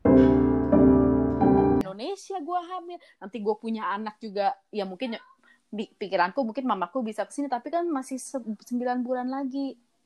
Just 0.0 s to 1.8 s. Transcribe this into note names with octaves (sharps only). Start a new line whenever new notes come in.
D2 C3 G3 C5
D2 C3 G3 D5
D2 C3 G3 G5
G5